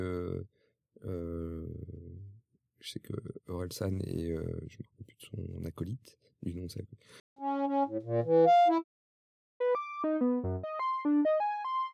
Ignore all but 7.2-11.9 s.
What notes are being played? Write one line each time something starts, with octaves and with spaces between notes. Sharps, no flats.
C#4
C#4
A2
A#2
E3
F5
E4
B4
D6
D#4
B3
F#2
D#5
C6
D4
D#5
G#5
C6